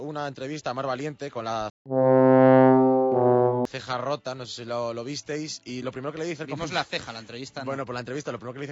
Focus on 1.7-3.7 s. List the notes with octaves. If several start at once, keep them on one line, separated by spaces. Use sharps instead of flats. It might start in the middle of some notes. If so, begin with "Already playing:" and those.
C3
B2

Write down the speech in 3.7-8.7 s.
ceja rota, no sé si lo, lo visteis, y lo primero que le dice el Vimos comen- la ceja, la entrevista. ¿no? Bueno, por la entrevista, lo primero que le dice